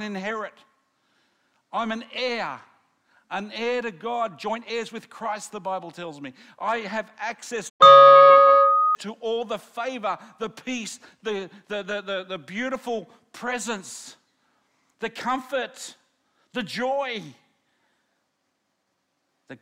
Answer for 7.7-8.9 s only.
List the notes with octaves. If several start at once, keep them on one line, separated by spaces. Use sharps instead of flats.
C#5 D#6